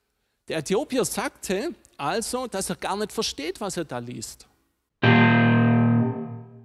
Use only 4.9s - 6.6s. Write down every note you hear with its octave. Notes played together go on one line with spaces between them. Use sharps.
A#2 G4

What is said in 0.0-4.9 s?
Der Äthiopier sagte also, dass er gar nicht versteht, was er da liest.